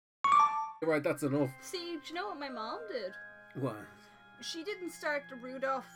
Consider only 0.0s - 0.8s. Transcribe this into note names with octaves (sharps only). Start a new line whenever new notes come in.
C#6
D6
A5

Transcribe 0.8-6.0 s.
right, that's enough. See, do you know what my mom did? What? She didn't start the Rudolph